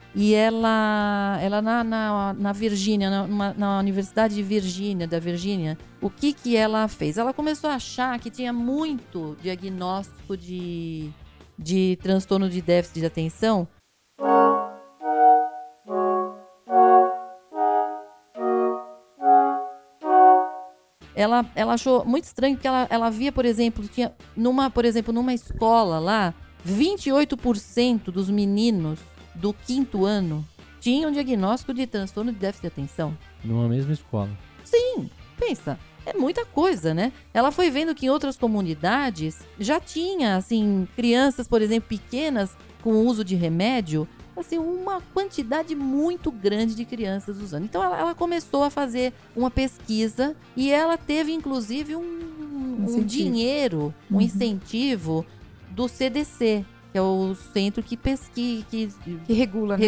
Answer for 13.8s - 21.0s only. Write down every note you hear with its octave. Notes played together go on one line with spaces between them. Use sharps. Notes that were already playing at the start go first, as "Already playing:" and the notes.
G#3 C#4 A#4 C#5 F#5
D#4 A#4 F#5
G#3 F#4 C#5
A#3 F#4 C#5 F#5
D#4 G#4 F#5
A#3 F#4 D#5
C#4 G#4 F#5
D#4 F#4 C#5 F#5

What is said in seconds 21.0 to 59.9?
Ela, ela achou muito estranho que ela, ela via, por exemplo, tinha numa, por exemplo, numa escola lá, 28% dos meninos do quinto ano tinham diagnóstico de transtorno de déficit de atenção. Numa mesma escola. Sim, pensa, é muita coisa, né? Ela foi vendo que em outras comunidades já tinha, assim, crianças, por exemplo, pequenas com uso de remédio, assim, uma quantidade muito grande de crianças usando. Então ela, ela começou a fazer uma pesquisa e ela teve, inclusive, um, um Incentivo. dinheiro, um Uhum. incentivo do CDC, que é o centro que pesquisa, que Que regula, né?